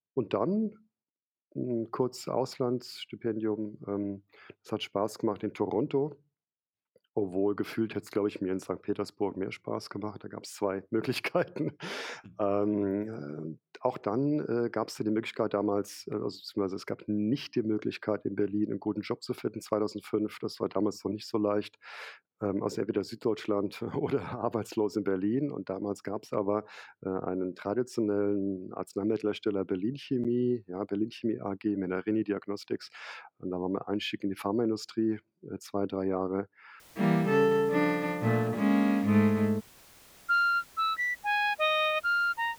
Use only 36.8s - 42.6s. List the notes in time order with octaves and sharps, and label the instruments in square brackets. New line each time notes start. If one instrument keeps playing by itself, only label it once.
[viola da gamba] E3 G3 A#3
C#3 A4
F3 D4
A#2 A3
G#3 A#3 C#4
G#2 G#3 A3
[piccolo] F6
E6
B6
G#5
D#5
F6
A#5